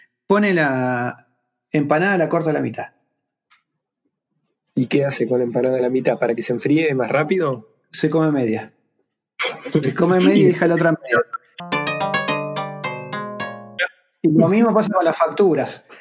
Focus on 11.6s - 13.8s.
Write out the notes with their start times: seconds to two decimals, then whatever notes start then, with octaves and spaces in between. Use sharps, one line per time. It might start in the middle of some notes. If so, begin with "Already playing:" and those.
Already playing: F3
11.72 D3 D5
11.87 D#5
12.00 G3
12.14 C#5
12.28 D3 D#5
12.56 G3 D5
12.84 B2 C5
13.13 G#3
13.40 A#2 C#5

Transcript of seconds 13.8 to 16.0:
Y lo mismo pasa con las facturas.